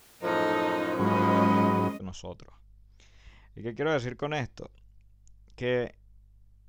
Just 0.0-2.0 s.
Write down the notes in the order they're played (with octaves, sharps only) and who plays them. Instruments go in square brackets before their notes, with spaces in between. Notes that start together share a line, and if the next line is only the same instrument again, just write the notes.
[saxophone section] F#2 A2 F3 [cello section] D#4 [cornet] A4
[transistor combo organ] G#2 F#3 [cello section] G#3 C#4 D#5 [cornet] B5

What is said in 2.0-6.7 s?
a nosotros. ¿Y qué quiero decir con esto? Que